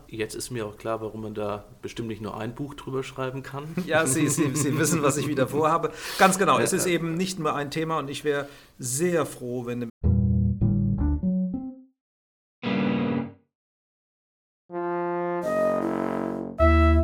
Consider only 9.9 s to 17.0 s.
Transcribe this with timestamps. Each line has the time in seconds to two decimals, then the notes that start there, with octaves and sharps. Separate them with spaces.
10.03 E2 G2 A#2 G3
10.61 A1 A2 D3 G3
10.97 G1 D2 C#3 D4
11.23 F#3
11.54 C4
12.63 G2 C#3 G3 A#3 B3
14.71 F3
15.43 F#1 D#5
15.82 E4
16.59 D#2 E4 E5